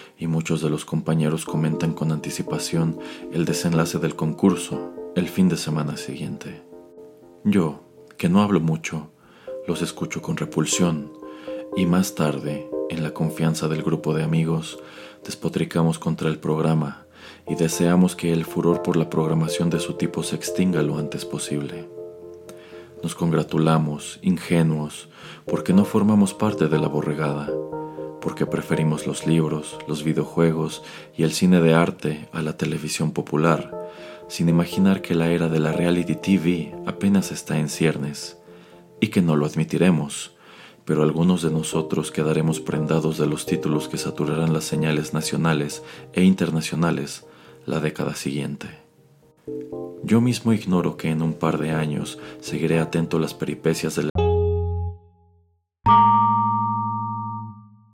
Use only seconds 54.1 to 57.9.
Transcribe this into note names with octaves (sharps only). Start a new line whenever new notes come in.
F2 G#4
A2 G#3 A#5 D6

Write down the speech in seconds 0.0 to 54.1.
y muchos de los compañeros comentan con anticipación el desenlace del concurso el fin de semana siguiente. Yo, que no hablo mucho, los escucho con repulsión y más tarde en la confianza del grupo de amigos, despotricamos contra el programa y deseamos que el furor por la programación de su tipo se extinga lo antes posible. Nos congratulamos, ingenuos, porque no formamos parte de la borregada, porque preferimos los libros, los videojuegos y el cine de arte a la televisión popular, sin imaginar que la era de la reality TV apenas está en ciernes, y que no lo admitiremos, pero algunos de nosotros quedaremos prendados de los títulos que saturarán las señales nacionales e internacionales la década siguiente. Yo mismo ignoro que en un par de años seguiré atento a las peripecias del